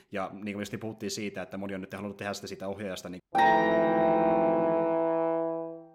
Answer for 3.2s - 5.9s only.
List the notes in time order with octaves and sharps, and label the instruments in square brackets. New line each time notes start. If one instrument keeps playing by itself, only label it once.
[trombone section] G#1 F2 A3 [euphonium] E3 [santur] G5 A#5